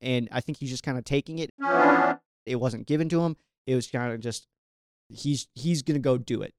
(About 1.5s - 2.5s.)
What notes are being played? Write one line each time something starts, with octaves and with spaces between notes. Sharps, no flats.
E3 F3 B3 C#4 D4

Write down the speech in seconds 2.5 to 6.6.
It wasn't given to him. It was kind of just he's he's gonna go do it.